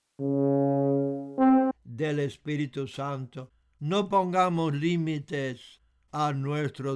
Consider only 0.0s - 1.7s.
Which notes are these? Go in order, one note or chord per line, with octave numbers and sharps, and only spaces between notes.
C#3
C4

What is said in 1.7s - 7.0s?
del Espíritu Santo. No pongamos límites a nuestro